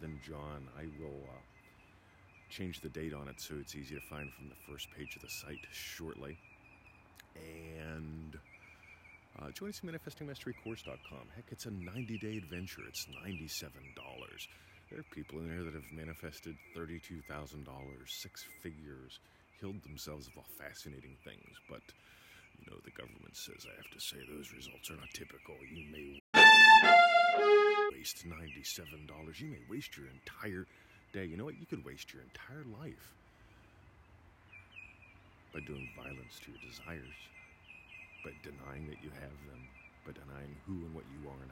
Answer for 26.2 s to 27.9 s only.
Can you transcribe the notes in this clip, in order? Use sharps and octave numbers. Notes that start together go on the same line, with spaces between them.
A5
F5
G#4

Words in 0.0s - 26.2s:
Than John. I will uh, change the date on it so it's easy to find from the first page of the site shortly. And uh, join us at manifestingmasterycourse.com. Heck, it's a 90 day adventure. It's $97. There are people in there that have manifested $32,000, six figures, healed themselves of all fascinating things. But, you know, the government says I have to say those results are not typical. You may